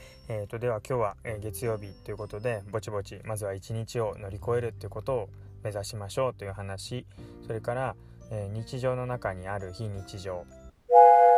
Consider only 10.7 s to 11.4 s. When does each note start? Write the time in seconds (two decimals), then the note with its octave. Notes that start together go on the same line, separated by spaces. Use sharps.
10.91 B4 F5 G#5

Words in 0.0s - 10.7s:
えーと、では今日は、え、月曜日ということでぼちぼちまずは一日を乗り越えるっていうことを目指しましょうという話。それから、えー、日常の中にある非日常、